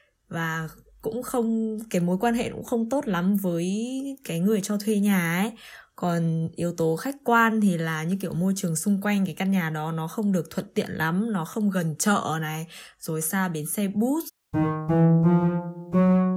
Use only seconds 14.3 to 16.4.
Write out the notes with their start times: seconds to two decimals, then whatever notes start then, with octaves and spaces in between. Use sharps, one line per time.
14.54 D#3
14.88 E3
15.24 F3
15.93 F#3